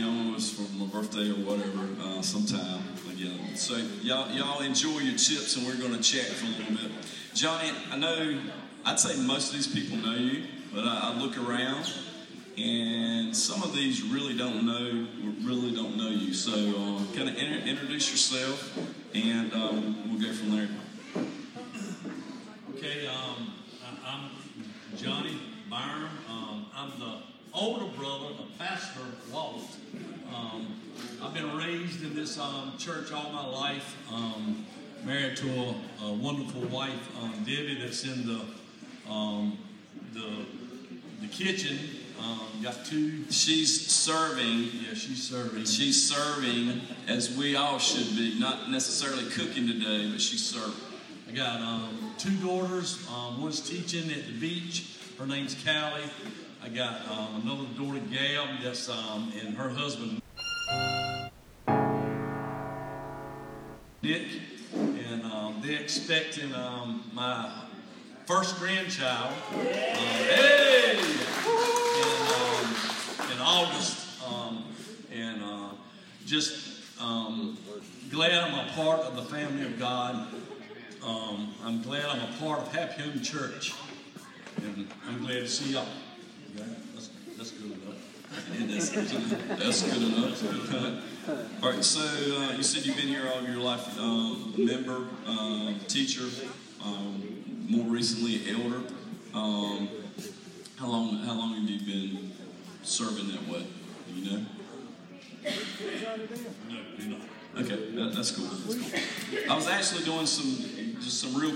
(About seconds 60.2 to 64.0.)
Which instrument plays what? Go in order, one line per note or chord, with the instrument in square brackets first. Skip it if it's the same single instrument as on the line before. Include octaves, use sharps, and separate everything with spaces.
[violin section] F6
[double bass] G#2 C3 [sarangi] F5
[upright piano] B1 A2 C#3 G#5